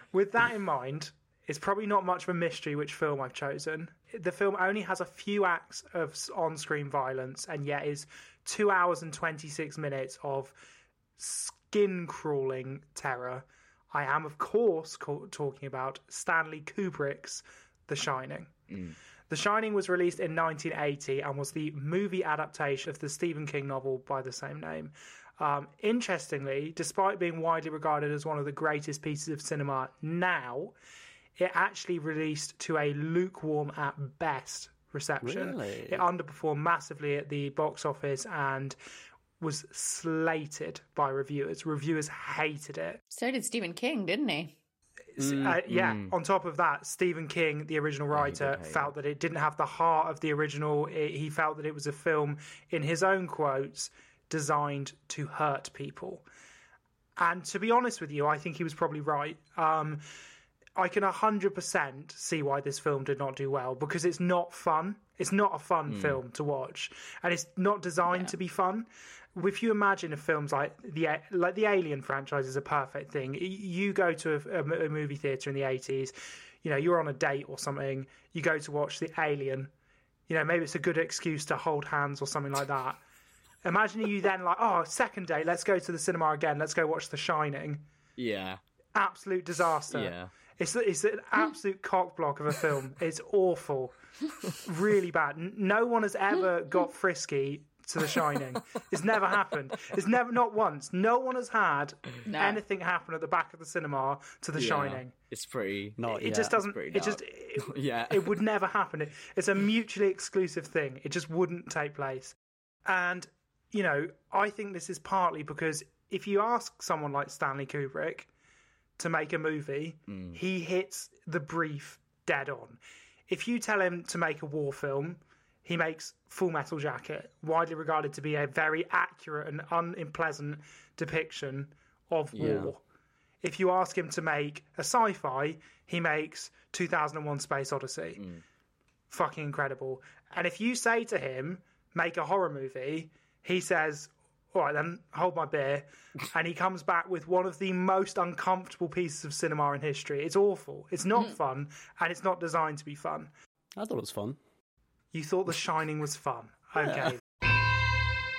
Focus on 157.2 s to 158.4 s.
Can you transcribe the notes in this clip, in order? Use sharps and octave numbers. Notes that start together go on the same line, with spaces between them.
A1 D2 C5 B5 C#7 D#7 E7